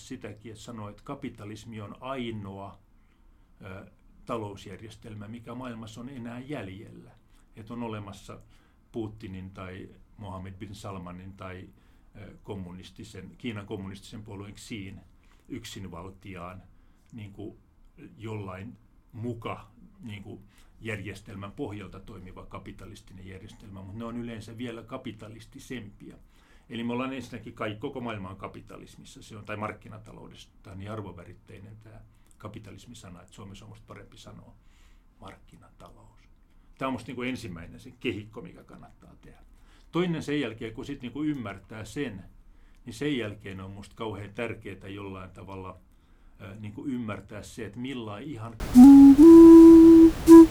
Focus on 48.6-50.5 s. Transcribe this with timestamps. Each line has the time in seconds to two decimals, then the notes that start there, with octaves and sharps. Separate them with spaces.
48.75 B3
48.84 C#4
49.18 D4
49.23 E4
50.28 E4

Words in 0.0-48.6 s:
sitäkin, että sanoa, että kapitalismi on ainoa ö, talousjärjestelmä, mikä maailmassa on enää jäljellä. Että on olemassa Putinin tai Mohammed bin Salmanin tai ö, kommunistisen, Kiinan kommunistisen puolueen Xiin yksinvaltiaan niin kuin jollain muka niin kuin järjestelmän pohjalta toimiva kapitalistinen järjestelmä, mutta ne on yleensä vielä kapitalistisempia. Eli me ollaan ensinnäkin kaikki, koko maailma on kapitalismissa, se on, tai markkinataloudessa, tämä on niin arvoväritteinen tämä kapitalismisana, että Suomessa on minusta parempi sanoa markkinatalous. Tämä on minusta niin ensimmäinen se kehikko, mikä kannattaa tehdä. Toinen sen jälkeen, kun sitten niin ymmärtää sen, niin sen jälkeen on minusta kauhean tärkeää jollain tavalla– niin kuin ymmärtää se, että millä ihan